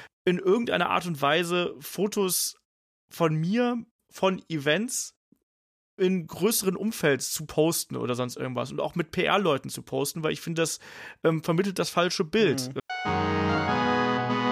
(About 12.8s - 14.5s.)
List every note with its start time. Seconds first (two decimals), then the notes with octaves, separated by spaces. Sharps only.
12.90 F#5
13.05 F#2 D#3 G#3
13.49 F5
13.58 F#5
13.67 B2 G#3 B3 G#5
14.30 B2 G#3 B3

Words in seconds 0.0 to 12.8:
in irgendeiner Art und Weise Fotos von mir, von Events in größeren Umfeld zu posten oder sonst irgendwas und auch mit PR-Leuten zu posten, weil ich finde, das ähm, vermittelt das falsche Bild mhm.